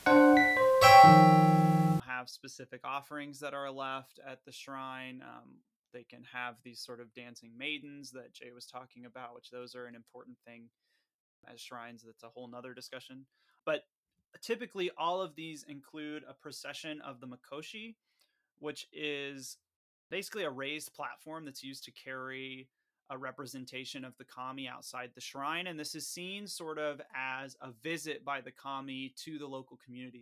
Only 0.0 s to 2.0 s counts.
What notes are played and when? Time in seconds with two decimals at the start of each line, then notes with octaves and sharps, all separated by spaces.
0.06 D4 C5 F#5
0.37 B6
0.57 C5
0.82 C#5 E5 G5
1.04 D#3 F3